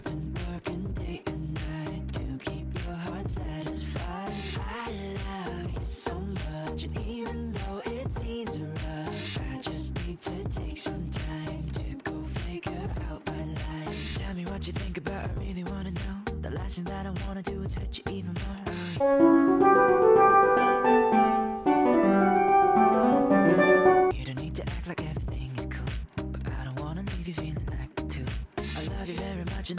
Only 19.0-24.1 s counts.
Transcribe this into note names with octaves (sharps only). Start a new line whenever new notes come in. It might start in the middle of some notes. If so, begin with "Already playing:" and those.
Already playing: C#4
E4
F#4
G4
B4
F#4
A4
G4
G4
B4
B3 G4 G5
B3 A4 A5
A3 G4 G5
D4 F#4 F#5
B3 D5
E4 E5
G3
F#4 F#5
G4 G5
G4 G5
F#4 F#5
A3 G4 G5
A3 B4
B3
C#4 C#5
G3 D4 D5
E3
F#3 C#5
D4 D5
F#3
F#4 F#5